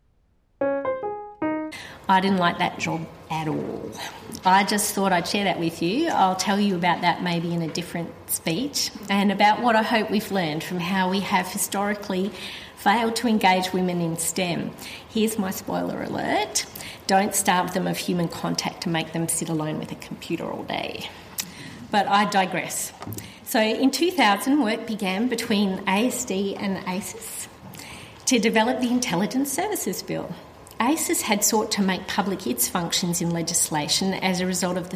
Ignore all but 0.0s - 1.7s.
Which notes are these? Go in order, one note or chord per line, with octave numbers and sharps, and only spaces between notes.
C#4
C5
G#4
D#4